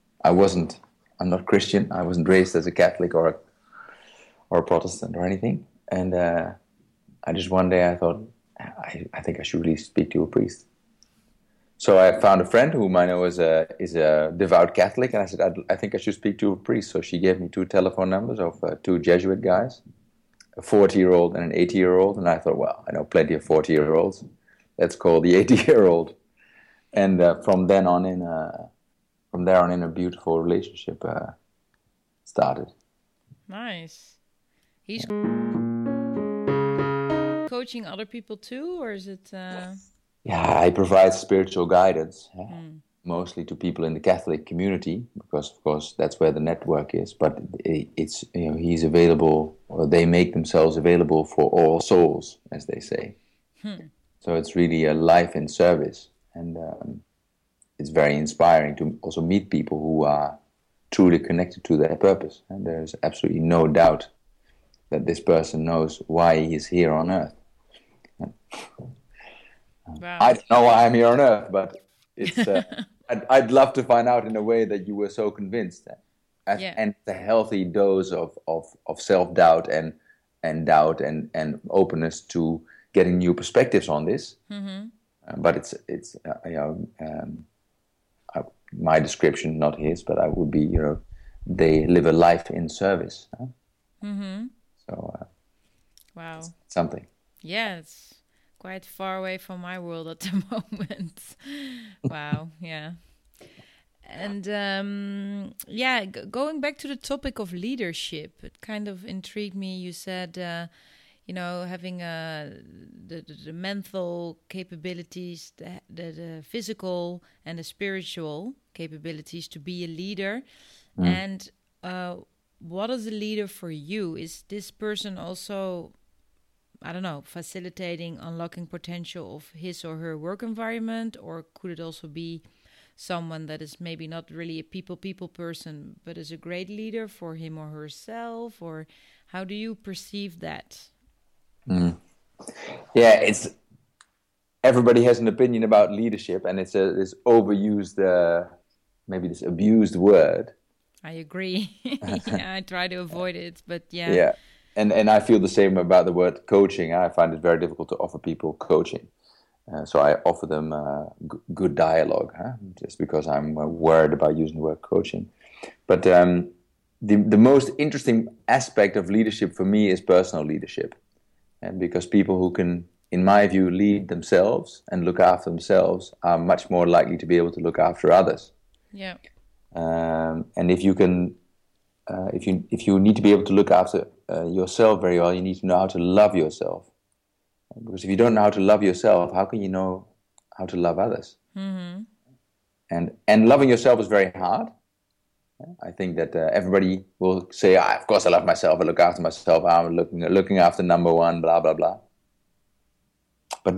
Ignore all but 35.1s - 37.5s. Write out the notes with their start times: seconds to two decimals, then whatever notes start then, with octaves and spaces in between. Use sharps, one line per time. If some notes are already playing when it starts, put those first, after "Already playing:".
Already playing: G#3
35.24 A#2
35.55 A#2
35.86 C#4
36.16 G#3
36.47 C#3
36.78 C#3
37.10 D#4